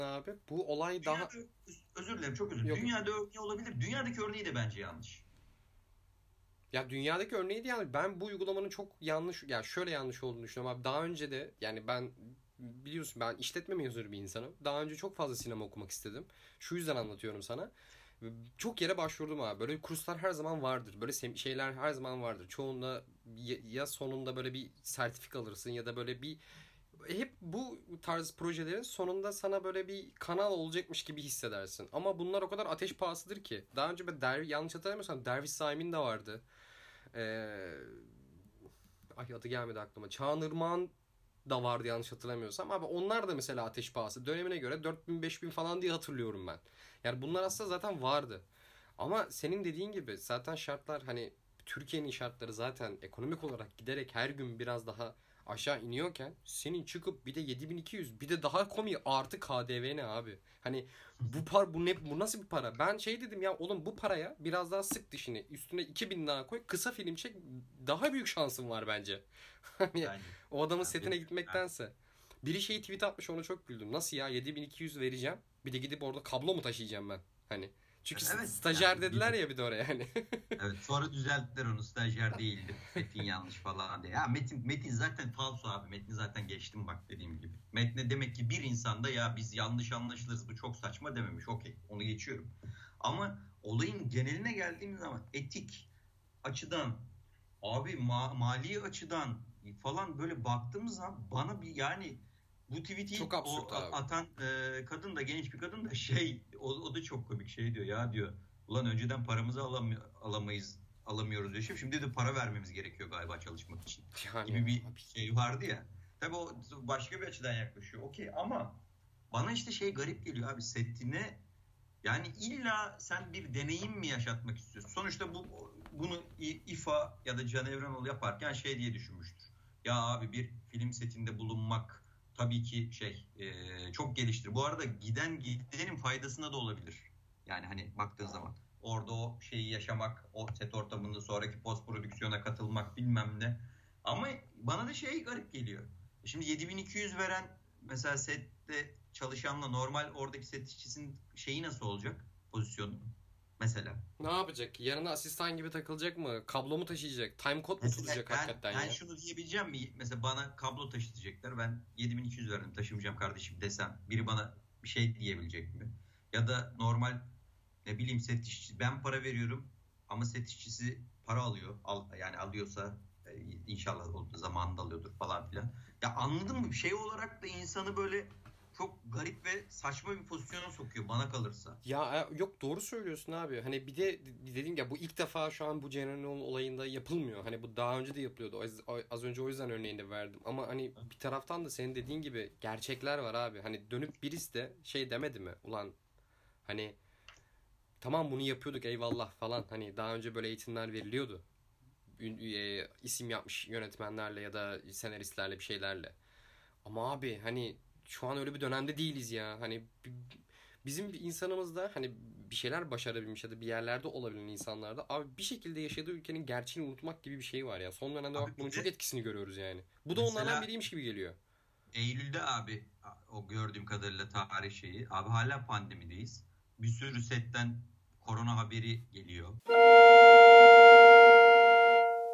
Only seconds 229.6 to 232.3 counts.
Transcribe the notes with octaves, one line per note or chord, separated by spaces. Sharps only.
A#4 F5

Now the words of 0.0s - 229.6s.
abi. Bu olay daha Dünyada, özür dilerim çok özür dilerim. Dünyada örneği olabilir. Dünyadaki örneği de bence yanlış. Ya dünyadaki örneği de yani ben bu uygulamanın çok yanlış ya şöyle yanlış olduğunu düşünüyorum abi. Daha önce de yani ben biliyorsun ben işletme mezunu bir insanım. Daha önce çok fazla sinema okumak istedim. Şu yüzden anlatıyorum sana. Çok yere başvurdum abi. Böyle kurslar her zaman vardır. Böyle şeyler her zaman vardır. Çoğunda ya sonunda böyle bir sertifika alırsın ya da böyle bir hep bu tarz projelerin sonunda sana böyle bir kanal olacakmış gibi hissedersin. Ama bunlar o kadar ateş pahasıdır ki. Daha önce ben Der yanlış hatırlamıyorsam Derviş Saim'in de vardı. Ee, ay adı gelmedi aklıma. Çağan da vardı yanlış hatırlamıyorsam. Ama onlar da mesela ateş pahası. Dönemine göre 4000 5000 falan diye hatırlıyorum ben. Yani bunlar aslında zaten vardı. Ama senin dediğin gibi zaten şartlar hani Türkiye'nin şartları zaten ekonomik olarak giderek her gün biraz daha aşağı iniyorken senin çıkıp bir de 7200 bir de daha komik artı KDV ne abi? Hani bu par bu ne bu nasıl bir para? Ben şey dedim ya oğlum bu paraya biraz daha sık dişini üstüne 2000 daha koy kısa film çek daha büyük şansın var bence. Hani o adamın setine gitmektense. Biri şeyi tweet atmış onu çok güldüm. Nasıl ya 7200 vereceğim bir de gidip orada kablo mu taşıyacağım ben? Hani çünkü evet, stajyer yani, dediler ya bir de oraya yani. evet sonra düzelttiler onu stajyer değildi. Metin yanlış falan diye. Ya Metin, Metin zaten falso abi. Metin zaten geçtim bak dediğim gibi. Metne demek ki bir insanda ya biz yanlış anlaşılırız bu çok saçma dememiş. Okey onu geçiyorum. Ama olayın geneline geldiğimiz zaman etik açıdan abi ma- mali açıdan falan böyle baktığımız zaman bana bir yani bu tweet'i çok o, abi. atan e, kadın da genç bir kadın da şey o, o da çok komik şey diyor ya diyor. Ulan önceden paramızı alam alamayız alamıyoruz diyor. Şimdi de para vermemiz gerekiyor galiba çalışmak için. Yani, gibi bir abi. şey vardı ya. Tabii o başka bir açıdan yaklaşıyor. Okey ama bana işte şey garip geliyor abi setine yani illa sen bir deneyim mi yaşatmak istiyorsun? Sonuçta bu bunu İFA ya da Can Evrenol yaparken şey diye düşünmüştür. Ya abi bir film setinde bulunmak tabii ki şey e, çok geliştir. Bu arada giden gidenin faydasına da olabilir. Yani hani baktığın zaman orada o şeyi yaşamak, o set ortamında sonraki post prodüksiyona katılmak bilmem ne. Ama bana da şey garip geliyor. Şimdi 7200 veren mesela sette çalışanla normal oradaki set işçisinin şeyi nasıl olacak pozisyonu? Mesela. Ne yapacak? Yanına asistan gibi takılacak mı? Kablo mu taşıyacak? Time code mu tutacak ben, hakikaten ben ya? şunu diyebileceğim mi? Mesela bana kablo taşıtacaklar. Ben 7200 verdim taşımayacağım kardeşim desem. Biri bana bir şey diyebilecek mi? Ya da normal ne bileyim set işçisi. Ben para veriyorum ama set işçisi para alıyor. Al, yani alıyorsa e, inşallah zamanında alıyordur falan filan. Ya anladın mı? Bir şey olarak da insanı böyle çok garip ve saçma bir pozisyona sokuyor bana kalırsa. Ya e, yok doğru söylüyorsun abi. Hani bir de dediğim ya bu ilk defa şu an bu Ceren'in olayında yapılmıyor. Hani bu daha önce de yapılıyordu. Az, az önce o yüzden örneğini verdim. Ama hani bir taraftan da senin dediğin gibi gerçekler var abi. Hani dönüp birisi de şey demedi mi? Ulan hani tamam bunu yapıyorduk eyvallah falan. Hani daha önce böyle eğitimler veriliyordu. E, isim yapmış yönetmenlerle ya da senaristlerle bir şeylerle. Ama abi hani şu an öyle bir dönemde değiliz ya. Hani bizim bir insanımızda hani bir şeyler başarabilmiş ya da bir yerlerde olabilen insanlarda abi bir şekilde yaşadığı ülkenin gerçeğini unutmak gibi bir şey var ya. Son dönemde bak bunun çok etkisini görüyoruz yani. Bu da onlardan biriymiş gibi geliyor. Eylül'de abi o gördüğüm kadarıyla tarih şeyi. Abi hala pandemideyiz. Bir sürü setten korona haberi geliyor.